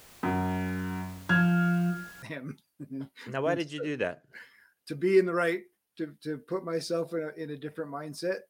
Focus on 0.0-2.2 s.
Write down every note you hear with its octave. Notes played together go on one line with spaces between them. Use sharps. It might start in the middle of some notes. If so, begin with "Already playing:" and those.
F#2
F3 F6 G#6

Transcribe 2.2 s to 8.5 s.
him. now, why did you do that? To be in the right to to put myself in a in a different mindset,